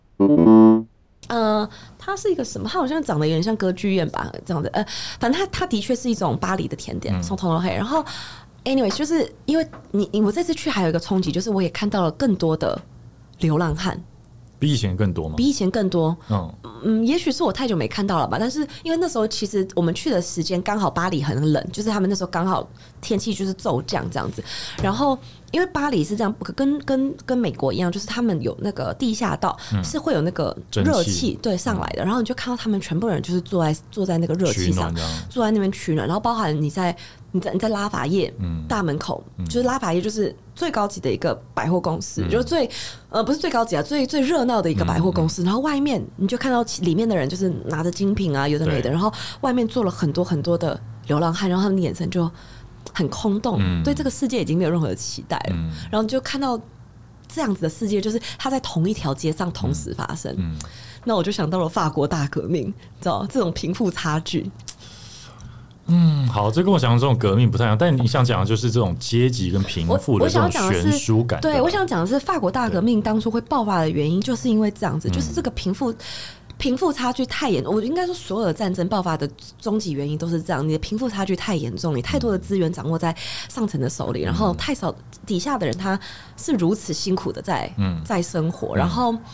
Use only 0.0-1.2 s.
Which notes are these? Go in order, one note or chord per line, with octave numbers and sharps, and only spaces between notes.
G2
D3
E2
A2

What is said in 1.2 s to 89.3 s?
呃，它是一个什么？它好像长得有点像歌剧院吧，这样的。呃，反正它它的确是一种巴黎的甜点，圣托诺黑。然后，anyway，就是因为你你我这次去还有一个冲击，就是我也看到了更多的 流浪汉。比以前更多吗？比以前更多。嗯嗯，也许是我太久没看到了吧。但是因为那时候其实我们去的时间刚好巴黎很冷，就是他们那时候刚好天气就是骤降这样子。然后因为巴黎是这样，跟跟跟美国一样，就是他们有那个地下道是会有那个热气对上来的。然后你就看到他们全部人就是坐在坐在那个热气上，坐在那边取暖。然后包含你在。你在你在拉法叶大门口，就是拉法叶就是最高级的一个百货公司，就是最呃不是最高级啊，最最热闹的一个百货公司。然后外面你就看到里面的人就是拿着精品啊，有的没的。然后外面坐了很多很多的流浪汉，然后他们的眼神就很空洞，对这个世界已经没有任何的期待了。然后就看到这样子的世界，就是它在同一条街上同时发生。那我就想到了法国大革命，知道这种贫富差距。嗯，好，这跟我想的这种革命不太一样。但你想讲的就是这种阶级跟贫富的这种悬殊感。对，我想讲的是法国大革命当初会爆发的原因，就是因为这样子，就是这个贫富。贫富差距太严，我应该说所有的战争爆发的终极原因都是这样：你的贫富差距太严重，你太多的资源掌握在上层的手里，然后太少底下的人他是如此辛苦的在在生活。然后